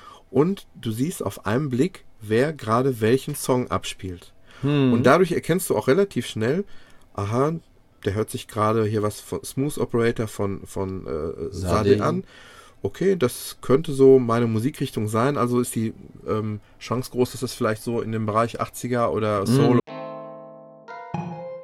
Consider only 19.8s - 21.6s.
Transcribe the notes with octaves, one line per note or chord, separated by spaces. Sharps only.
D#3 A3 C4
A#4 B4 F5
E3 F3 G#5
C5